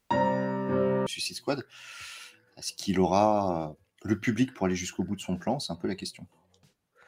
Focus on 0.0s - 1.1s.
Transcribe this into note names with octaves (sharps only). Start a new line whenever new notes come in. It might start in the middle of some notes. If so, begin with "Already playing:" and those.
C3 G3 A#5
C3 G3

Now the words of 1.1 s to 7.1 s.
Suicide Squad. Est-ce qu'il aura le public pour aller jusqu'au bout de son plan C'est un peu la question.